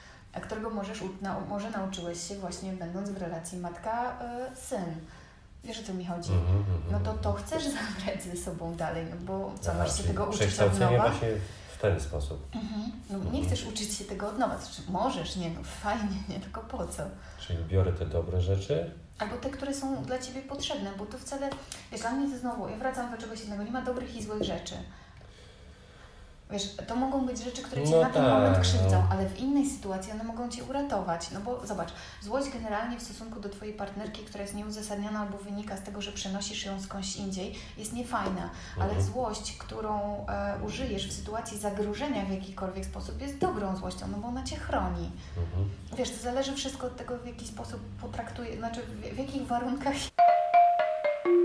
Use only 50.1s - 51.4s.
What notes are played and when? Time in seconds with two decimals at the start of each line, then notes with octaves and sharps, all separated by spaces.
50.19 F5
50.28 D#5
50.54 F5
50.79 D#5
51.04 D5
51.25 F4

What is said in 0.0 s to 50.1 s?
a którego możesz, nau- może nauczyłeś się właśnie będąc w relacji matka-syn. Wiesz o co mi chodzi? Mhm, mhm, No to to chcesz zabrać ze sobą dalej, no bo co, masz się tego uczyć od nowa? właśnie ten sposób. Mhm. No, nie Mhm. chcesz uczyć się tego od nowa, znaczy możesz, nie no, fajnie, nie, tylko po co? Czyli biorę te dobre rzeczy, Albo te, które są dla Ciebie potrzebne, bo to wcale, wiesz, dla mnie to znowu, ja wracam do czegoś innego, nie ma dobrych i złych rzeczy. Wiesz, to mogą być rzeczy, które Cię No na ten tak, moment krzywdzą, no. ale w innej sytuacji one mogą Cię uratować. No bo zobacz, złość generalnie w stosunku do Twojej partnerki, która jest nieuzasadniona albo wynika z tego, że przenosisz ją skądś indziej, jest niefajna. Ale Mhm. złość, którą e, użyjesz w sytuacji zagrożenia w jakikolwiek sposób, jest dobrą złością, no bo ona Cię chroni. mhm. Wiesz, to zależy wszystko od tego, w jaki sposób potraktuje, znaczy w, w jakich warunkach